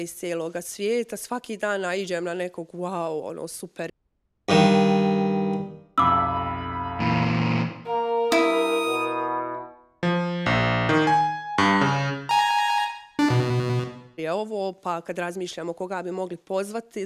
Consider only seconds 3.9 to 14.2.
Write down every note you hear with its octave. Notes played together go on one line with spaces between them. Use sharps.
G2 D#3
B1 F2 C3 B5 D6 E6
A#2 E3
A#3 A#4
G2 E4 D#6
B2
F3
A#1
D#3
G#5
G2
C#3
G#5 A#5
D4
B2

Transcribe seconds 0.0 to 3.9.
iz cijeloga svijeta. Svaki dan naiđem na nekog, wow, ono, super